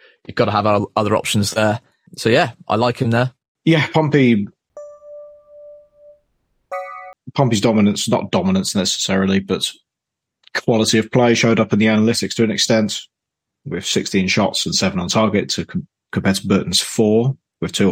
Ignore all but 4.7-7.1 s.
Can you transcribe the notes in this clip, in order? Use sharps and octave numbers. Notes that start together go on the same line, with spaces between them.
D5
C#5 F#5 D6 D#6 B6 C#7